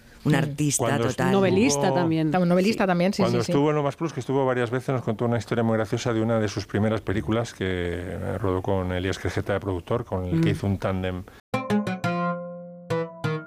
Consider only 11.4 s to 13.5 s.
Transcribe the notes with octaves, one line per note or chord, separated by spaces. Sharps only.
C4
G#3
F#3
F3
E3
D#3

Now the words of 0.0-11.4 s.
Un artista Cuando total. Novelista estuvo- también. Un novelista también, sí, Cuando sí, sí. estuvo en Lo Más Plus, que estuvo varias veces, nos contó una historia muy graciosa de una de sus primeras películas que eh, rodó con Elías Crejeta de productor, con el que Mm. hizo un tándem